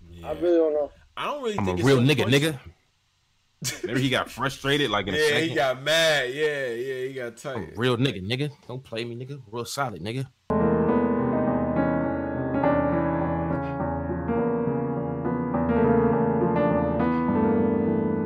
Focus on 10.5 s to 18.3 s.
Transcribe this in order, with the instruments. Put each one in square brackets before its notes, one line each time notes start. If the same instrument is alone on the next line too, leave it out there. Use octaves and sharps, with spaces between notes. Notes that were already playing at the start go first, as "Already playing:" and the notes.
Already playing: [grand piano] E2 C3 G#3 A3
E3 A#3
E2 B3
C3
D#4
E2
E3 C#4
E2
C3
C#4
E2 D4
E3
E2
C#3 C#4
E2
F3
A#3
E2 B3
C#3
E2
F3 B3
E2
A#3
A3
C#3 A#3
E2 A3
F3
D4
E2
E3 B3
G2
A3
A#3
G2
E3 A3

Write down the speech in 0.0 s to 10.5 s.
Yeah. I really don't know. I don't really I'm a think it's real nigga, much- nigga. Maybe he got frustrated, like in a Yeah, second. he got mad. Yeah, yeah, he got I'm tight. real nigga, nigga. Don't play me, nigga. Real solid, nigga.